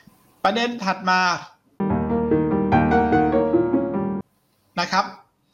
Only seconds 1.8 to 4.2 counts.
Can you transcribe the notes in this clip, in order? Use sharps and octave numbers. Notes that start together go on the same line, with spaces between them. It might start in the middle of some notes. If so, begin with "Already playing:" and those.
Already playing: D#3 G3
D#2
A#3
D#3
G3
D#2 G5
A#3 F#5
D#3 F#5
A#3 C#5
A#2
C#4
G3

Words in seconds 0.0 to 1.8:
ประเด็นถัดมา